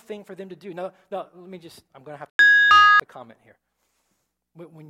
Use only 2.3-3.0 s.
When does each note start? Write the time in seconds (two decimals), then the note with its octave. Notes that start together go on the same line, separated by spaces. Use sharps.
2.39 G#6
2.71 D#6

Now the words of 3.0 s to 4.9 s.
to comment here. When